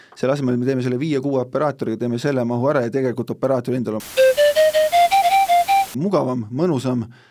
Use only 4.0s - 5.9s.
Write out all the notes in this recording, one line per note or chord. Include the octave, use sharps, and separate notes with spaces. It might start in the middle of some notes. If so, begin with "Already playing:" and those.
C5
D5
D#5
D#5
F5
G5
F5
G5
F5
G5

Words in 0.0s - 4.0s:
selle asemel me teeme selle viie-kuue operaatoriga, teeme selle mahu ära ja tegelikult operaatoril endal